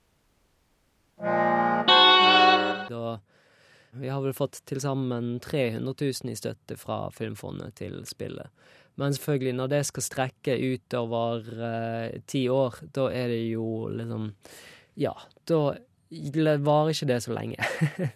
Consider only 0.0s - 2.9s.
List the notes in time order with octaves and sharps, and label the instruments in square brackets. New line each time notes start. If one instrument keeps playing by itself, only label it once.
[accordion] A#2 F3 G#3
[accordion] G#2 C5 A5 [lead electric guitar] F#4
[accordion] G#2 G3 F#6